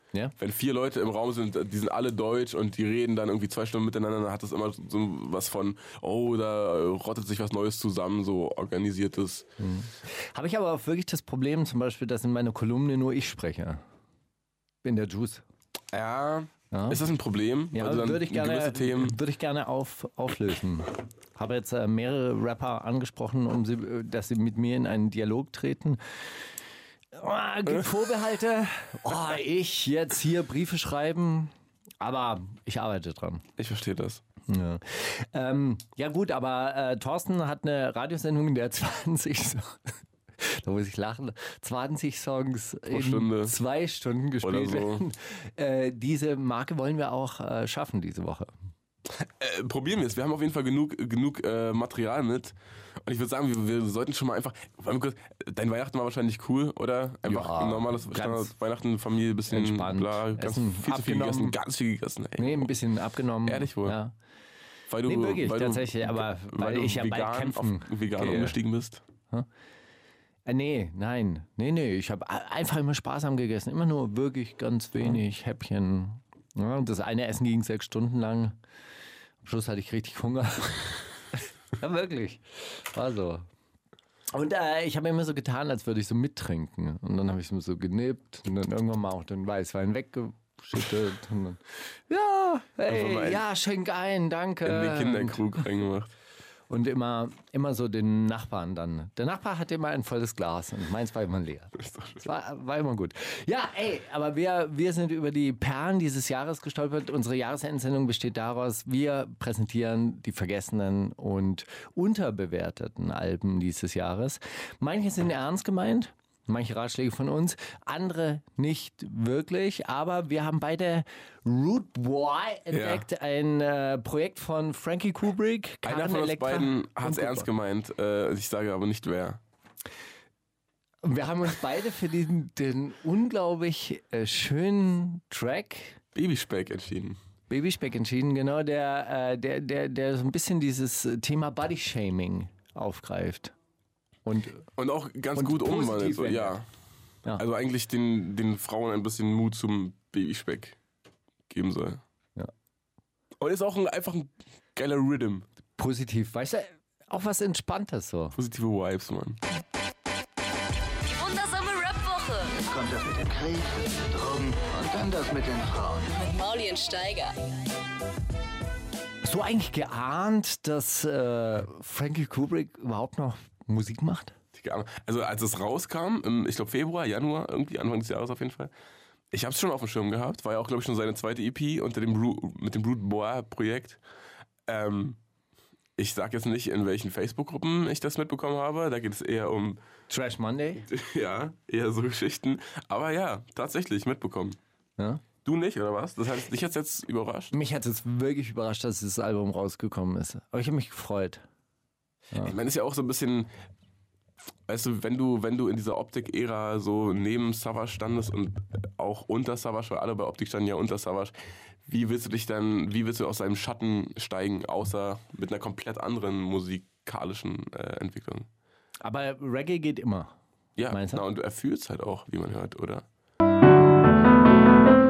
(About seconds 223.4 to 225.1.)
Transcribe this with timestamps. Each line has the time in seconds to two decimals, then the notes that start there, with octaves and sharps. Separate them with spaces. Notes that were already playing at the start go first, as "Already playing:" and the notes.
Already playing: G2 E4
223.62 D3 F#3 F#4
224.03 E2 A3
224.24 B3
224.45 B2 F#3 A3
224.66 B3
224.86 C4